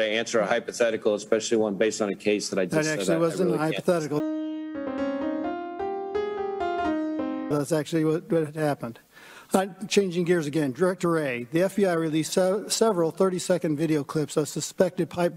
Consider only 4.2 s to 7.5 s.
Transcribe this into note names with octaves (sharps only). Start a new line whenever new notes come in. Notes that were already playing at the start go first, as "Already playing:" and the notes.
Already playing: D#4
C#4
C4
C#4
D#4
F4
G4
G#4
G4
F4
F4
D#4
C4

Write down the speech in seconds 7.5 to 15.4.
That's actually what, what had happened. Uh, changing gears again, Director Wray, the FBI released se- several 30-second video clips of suspected pipe